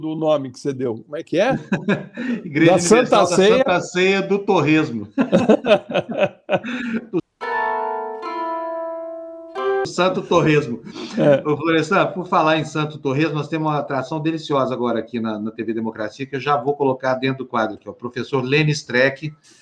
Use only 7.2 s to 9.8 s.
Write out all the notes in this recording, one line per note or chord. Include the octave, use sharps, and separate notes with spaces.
A3 B3 A#4 A5
E4 F4
C4 G4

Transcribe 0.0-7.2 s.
do, nome que você deu. Como é que é? igreja da Santa Ceia. da Santa Ceia do Torresmo. do